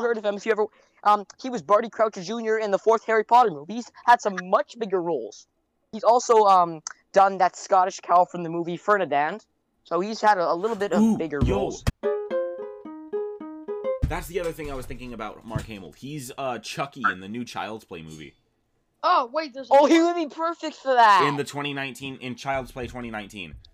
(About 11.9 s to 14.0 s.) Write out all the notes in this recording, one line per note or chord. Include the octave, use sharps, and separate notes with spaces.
G#4 B4 D5
F4 C5
G#4 B4
D#4
G#4 B4
D#4
G#4 B4
C5